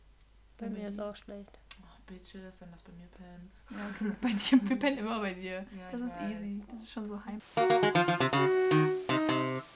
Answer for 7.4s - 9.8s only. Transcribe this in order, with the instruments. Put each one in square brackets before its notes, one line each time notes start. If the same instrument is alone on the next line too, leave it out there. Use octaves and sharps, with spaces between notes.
[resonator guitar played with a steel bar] A#3 [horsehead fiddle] F#4
[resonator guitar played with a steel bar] A#3
G#3
[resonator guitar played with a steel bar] F3 [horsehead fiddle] F4
[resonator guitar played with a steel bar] F3
C3
[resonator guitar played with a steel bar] C#3 [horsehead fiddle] F#4
[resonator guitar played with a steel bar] D#3
[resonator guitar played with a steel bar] C3 [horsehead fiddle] D#4
[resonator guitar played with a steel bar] C3